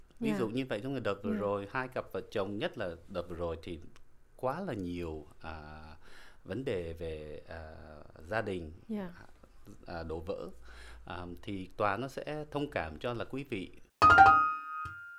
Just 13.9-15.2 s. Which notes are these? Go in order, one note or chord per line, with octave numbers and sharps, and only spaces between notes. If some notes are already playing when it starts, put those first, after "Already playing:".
D#6
F6
G5
D#6